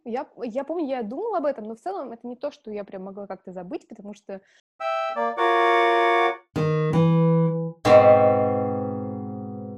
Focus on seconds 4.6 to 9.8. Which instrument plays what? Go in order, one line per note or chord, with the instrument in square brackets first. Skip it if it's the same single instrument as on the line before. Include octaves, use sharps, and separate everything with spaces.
[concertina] E5 G5 E6
A#3 D5
F4 F#4 A#4 C#5 F#5 D6
[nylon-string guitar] D#3
E3
[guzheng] G#2 B2 B3 C4